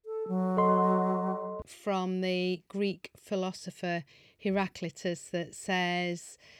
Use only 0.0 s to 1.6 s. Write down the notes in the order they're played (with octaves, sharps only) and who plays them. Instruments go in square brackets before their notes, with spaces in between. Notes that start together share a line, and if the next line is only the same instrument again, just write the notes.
[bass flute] A4
F#3
[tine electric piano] A4 D#5 C6